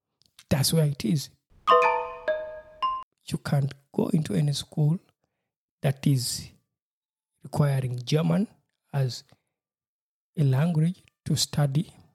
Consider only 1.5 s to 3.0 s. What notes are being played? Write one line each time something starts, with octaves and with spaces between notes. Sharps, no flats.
B4 E5 C6 C#6 D#6
A5 A#5 A6 D7 D#7
D#5
C6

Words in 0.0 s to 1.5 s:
That's where it is.